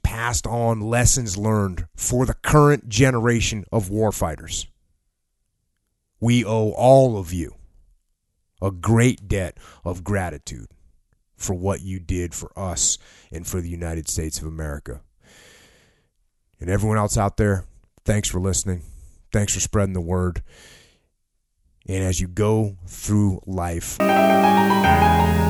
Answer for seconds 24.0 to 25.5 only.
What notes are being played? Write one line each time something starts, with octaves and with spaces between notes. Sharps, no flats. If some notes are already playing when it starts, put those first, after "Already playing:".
Already playing: G3 C#4 E4 G4 D#5
G5
E5
G5
G#5
A#5
B5
E2 C#3 G#3 G5
G#5
A#5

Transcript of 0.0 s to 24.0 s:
passed on lessons learned for the current generation of warfighters. We owe all of you a great debt of gratitude for what you did for us and for the United States of America. And everyone else out there, thanks for listening. Thanks for spreading the word. And as you go through life,